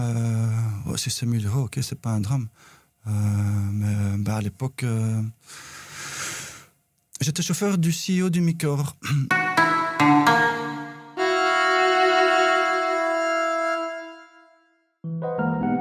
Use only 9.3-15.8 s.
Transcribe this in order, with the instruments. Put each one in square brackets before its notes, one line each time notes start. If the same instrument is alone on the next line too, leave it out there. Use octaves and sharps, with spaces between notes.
[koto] F#4
E4
D3
A#3
[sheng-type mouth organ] E4 F5 F6 [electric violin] F#4
[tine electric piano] E3
B4 C5 D#5 F#5
G1 E3 G#3 A#3 A#5 F6
B1 B3 D#4 G4 F#5